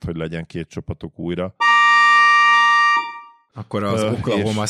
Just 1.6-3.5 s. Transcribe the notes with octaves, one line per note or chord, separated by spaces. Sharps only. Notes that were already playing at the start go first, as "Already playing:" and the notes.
A#5 D6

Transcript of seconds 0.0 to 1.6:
hogy legyen két csapatok újra.